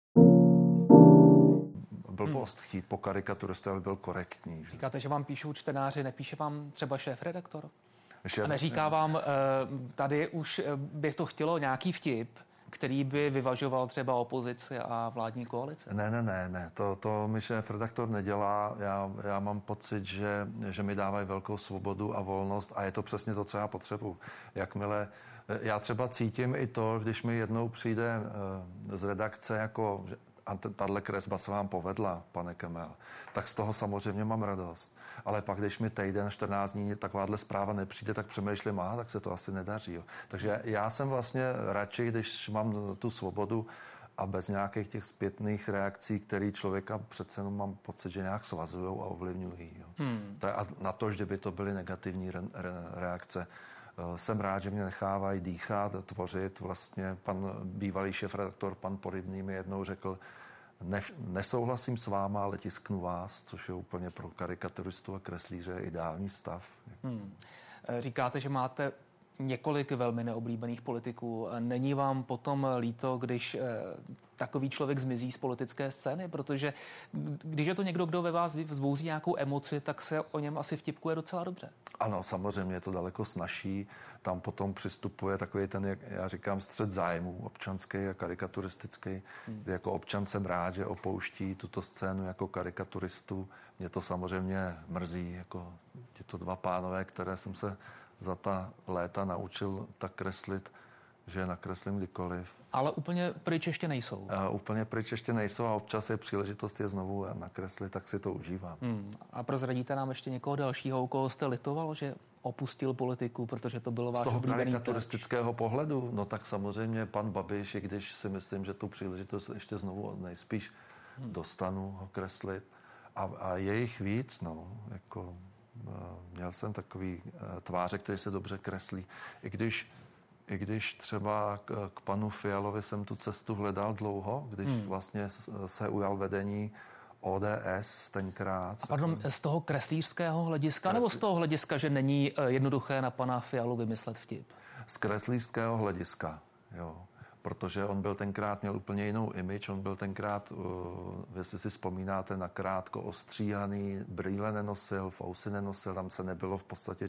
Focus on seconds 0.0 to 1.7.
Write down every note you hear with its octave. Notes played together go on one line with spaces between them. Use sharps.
C#3 F3 A#3 C#4
C#3 E3 G3 A#3 D4